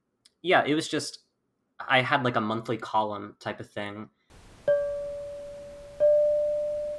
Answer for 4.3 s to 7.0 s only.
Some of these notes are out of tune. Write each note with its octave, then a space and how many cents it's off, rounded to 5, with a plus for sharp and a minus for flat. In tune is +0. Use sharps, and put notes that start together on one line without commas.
D5 -35
D5 +20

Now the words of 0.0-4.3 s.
yeah, it was just I had like a monthly column type of thing